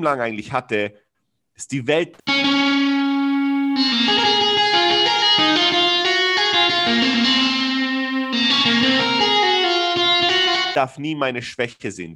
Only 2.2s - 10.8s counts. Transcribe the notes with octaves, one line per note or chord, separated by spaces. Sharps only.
C#4
C#4
C4
A#3
G#4
A#4
G#4
G#4
G#4
F4
G#4
A#4
G#4
D#4
F4
F4
F#4
G#4
F4
F4
A#3
C4
A#3
C4
A#3
C#4
A#3
C4
A#4
G#4
F#4
F4
F4
F4
F#4
F4
F#4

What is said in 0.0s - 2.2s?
lang eigentlich hatte, ist, die Welt